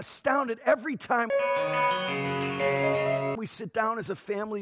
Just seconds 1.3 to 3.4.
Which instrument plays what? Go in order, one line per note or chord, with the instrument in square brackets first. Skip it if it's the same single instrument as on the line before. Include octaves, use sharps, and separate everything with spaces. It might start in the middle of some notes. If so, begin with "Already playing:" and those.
Already playing: [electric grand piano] C#5
[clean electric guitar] B3
D#3
B3
F#3
C#3
F#2
F#3
[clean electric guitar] C#3 [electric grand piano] C#5
[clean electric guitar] F#3
[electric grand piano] D#5
[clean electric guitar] C#3
[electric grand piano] E5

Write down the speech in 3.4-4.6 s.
we sit down as a family